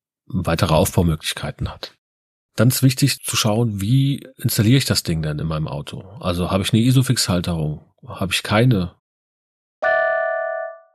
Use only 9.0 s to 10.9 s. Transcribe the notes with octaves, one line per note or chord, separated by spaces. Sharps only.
D#5 E5 F#5 D6 F#6 A6